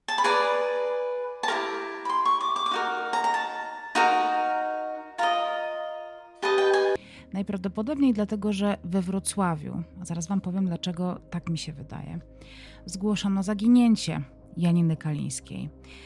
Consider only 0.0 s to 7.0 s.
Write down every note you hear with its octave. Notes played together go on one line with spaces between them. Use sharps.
A5
B5
G#4 B4 D5 A#5
A5
E4 G4 A#4 A#5
B5
C6
C#6
D6
D6
D6
D#4 F#4 A#4
A#5
A#5
A5
D#4 F#4 A#4 A#5
F4 A#4 D#5 A#5
G4 B4 D#5 A5
G5
G#5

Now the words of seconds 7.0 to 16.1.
Najprawdopodobniej dlatego, że we Wrocławiu, a zaraz Wam powiem dlaczego tak mi się wydaje, zgłoszono zaginięcie Janiny Kalińskiej.